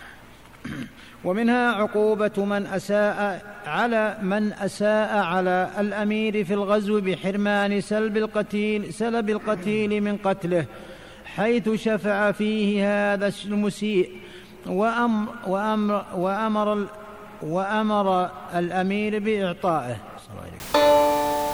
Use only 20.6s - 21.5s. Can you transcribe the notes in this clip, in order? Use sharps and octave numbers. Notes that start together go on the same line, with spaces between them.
D3 D4